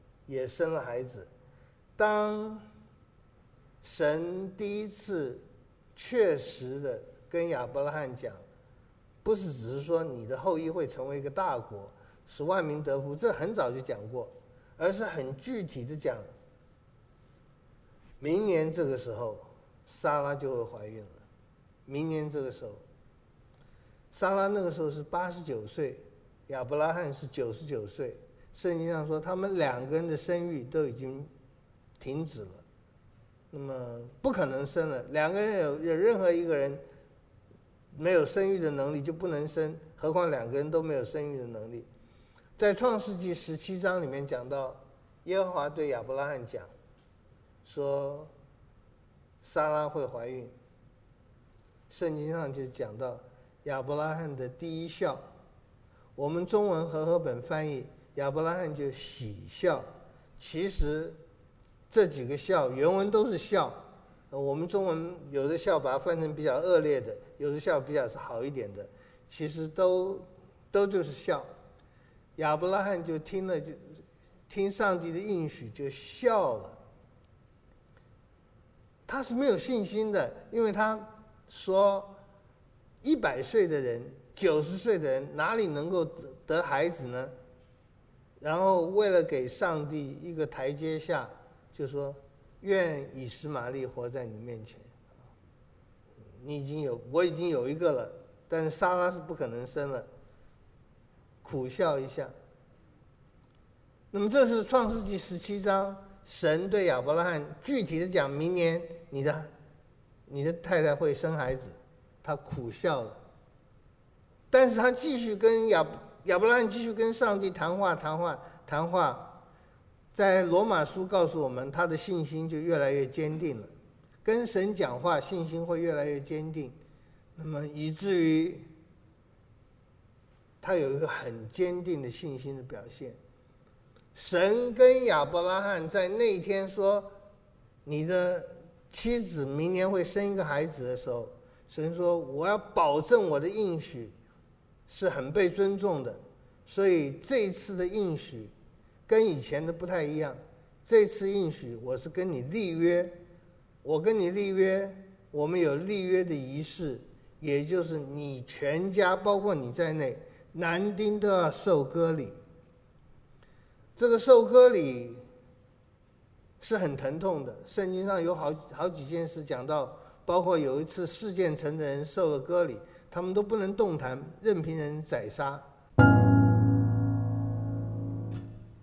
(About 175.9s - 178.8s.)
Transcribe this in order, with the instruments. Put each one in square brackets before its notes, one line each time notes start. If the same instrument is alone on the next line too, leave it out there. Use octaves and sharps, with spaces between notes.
[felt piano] A1 F#2 B3 G#5 F6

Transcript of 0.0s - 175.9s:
也生了孩子。当神第一次确实的跟亚伯拉罕讲，不是只是说你的后裔会成为一个大国，使万民得福，这很早就讲过，而是很具体的讲。明年这个时候，莎拉就会怀孕了。明年这个时候，莎拉那个时候是八十九岁，亚伯拉罕是九十九岁。圣经上说，他们两个人的生育都已经停止了，那么不可能生了。两个人有有任何一个人没有生育的能力，就不能生，何况两个人都没有生育的能力。在创世纪十七章里面讲到，耶和华对亚伯拉罕讲。说，莎拉会怀孕。圣经上就讲到亚伯拉罕的第一笑，我们中文和合本翻译亚伯拉罕就喜笑。其实这几个笑原文都是笑，我们中文有的笑把它翻成比较恶劣的，有的笑比较是好一点的，其实都都就是笑。亚伯拉罕就听了就听上帝的应许就笑了。他是没有信心的，因为他说，一百岁的人、九十岁的人哪里能够得得孩子呢？然后为了给上帝一个台阶下，就说愿以实玛利活在你面前。你已经有，我已经有一个了，但是莎拉是不可能生了。苦笑一下。那么这是创世纪十七章。神对亚伯拉罕具体的讲，明年你的你的太太会生孩子，他苦笑了。但是他继续跟亚亚伯拉罕继续跟上帝谈话谈话谈话，在罗马书告诉我们，他的信心就越来越坚定了。跟神讲话，信心会越来越坚定，那么以至于他有一个很坚定的信心的表现。神跟亚伯拉罕在那一天说：“你的妻子明年会生一个孩子的时候，神说我要保证我的应许是很被尊重的。所以这一次的应许跟以前的不太一样。这次应许我是跟你立约，我跟你立约，我们有立约的仪式，也就是你全家包括你在内，男丁都要受割礼。”这个受割礼是很疼痛的，圣经上有好好几件事讲到，包括有一次事件城的人受了割礼，他们都不能动弹，任凭人宰杀，